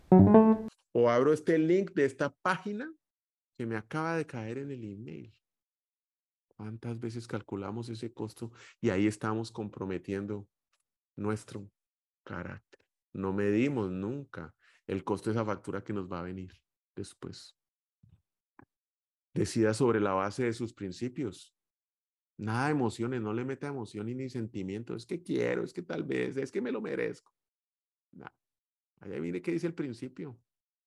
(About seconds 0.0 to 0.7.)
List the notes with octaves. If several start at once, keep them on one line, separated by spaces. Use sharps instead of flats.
F#3
G2
G#3
A3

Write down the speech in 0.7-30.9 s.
¿O abro este link de esta página que me acaba de caer en el email? ¿Cuántas veces calculamos ese costo y ahí estamos comprometiendo nuestro carácter? No medimos nunca el costo de esa factura que nos va a venir después. Decida sobre la base de sus principios. Nada de emociones, no le meta emoción ni sentimiento. Es que quiero, es que tal vez, es que me lo merezco. Nada. Allá viene que dice el principio.